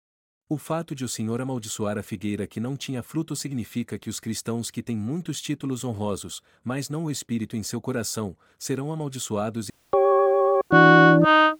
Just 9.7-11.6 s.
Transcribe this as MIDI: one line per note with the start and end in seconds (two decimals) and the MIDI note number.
9.93 10.61 67
9.93 10.61 73
10.72 11.24 52
10.72 11.24 62
10.72 11.13 66
11.24 11.48 63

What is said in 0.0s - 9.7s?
O fato de o Senhor amaldiçoar a figueira que não tinha fruto significa que os cristãos que têm muitos títulos honrosos, mas não o Espírito em seu coração, serão amaldiçoados